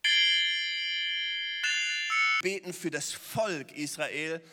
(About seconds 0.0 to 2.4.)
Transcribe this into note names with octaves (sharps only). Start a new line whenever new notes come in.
G#6 A6 C7 D7 F#7 G7
F#6 A6 C7 E7 F7
E6 C#7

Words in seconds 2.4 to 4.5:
beten für das Volk Israel.